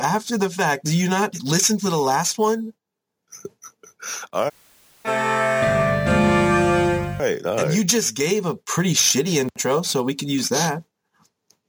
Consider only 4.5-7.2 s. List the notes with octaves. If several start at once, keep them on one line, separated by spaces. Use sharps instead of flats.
C3 A3 A4
G1 G#2 D5
D#2 F3 G#3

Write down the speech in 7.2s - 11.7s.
right, all And right. you just gave a pretty shitty intro, so we can use that.